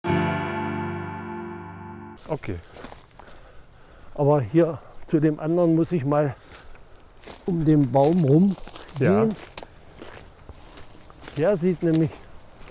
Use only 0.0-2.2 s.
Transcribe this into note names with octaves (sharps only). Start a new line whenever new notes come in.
D2 G2 F3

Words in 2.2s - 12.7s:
Okay. Aber hier zu dem anderen muss ich mal um den Baum rum Ja. gehen. Der sieht nämlich